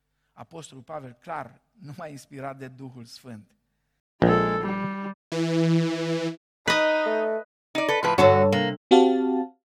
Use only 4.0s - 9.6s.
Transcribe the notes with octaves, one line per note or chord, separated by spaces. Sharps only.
A#1 G#3 A4
G3
E3
D#4 B4 D#5
A3
D#4 D5
A4 B4
A2 F3 B4
G2 D3 F#4 A4 C#5
C3 A#3
C4 F#4 G4 F5 A5